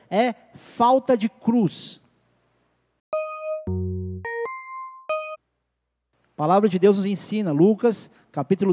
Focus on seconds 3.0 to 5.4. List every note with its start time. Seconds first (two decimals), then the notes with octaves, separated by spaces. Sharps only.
3.13 D#5
3.67 F#2
4.25 A#4
4.46 C6
5.09 D#5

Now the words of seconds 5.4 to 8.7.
A palavra de Deus nos ensina, Lucas, capítulo